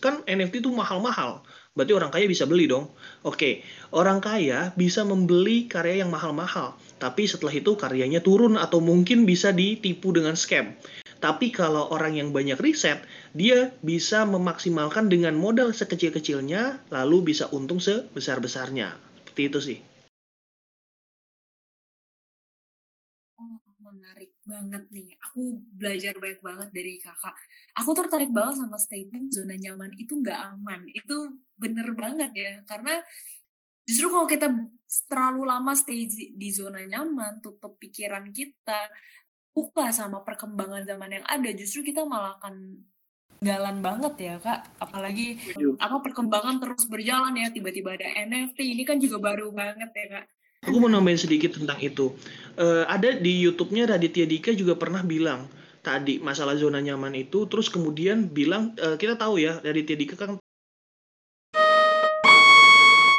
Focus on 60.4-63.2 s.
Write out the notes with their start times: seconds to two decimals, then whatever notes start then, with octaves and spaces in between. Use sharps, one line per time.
61.56 D#5
62.25 C#6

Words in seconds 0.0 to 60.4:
Kan NFT itu mahal-mahal Berarti orang kaya bisa beli dong. Oke, orang kaya bisa membeli karya yang mahal-mahal, tapi setelah itu karyanya turun atau mungkin bisa ditipu dengan scam. Tapi kalau orang yang banyak riset, dia bisa memaksimalkan dengan modal sekecil-kecilnya, lalu bisa untung sebesar-besarnya. Seperti itu sih. Menarik banget nih. Aku belajar banyak banget dari kakak. Aku tertarik banget sama statement zona nyaman itu nggak aman. Itu bener banget ya. Karena justru kalau kita terlalu lama stay di zona nyaman, tutup pikiran kita, buka sama perkembangan zaman yang ada, justru kita malah akan jalan banget ya kak apalagi apa perkembangan terus berjalan ya tiba-tiba ada NFT ini kan juga baru banget ya kak Aku mau nambahin sedikit tentang itu. Uh, ada di YouTube-nya Raditya Dika juga pernah bilang tadi masalah zona nyaman itu, terus kemudian bilang uh, kita tahu ya Raditya Dika kan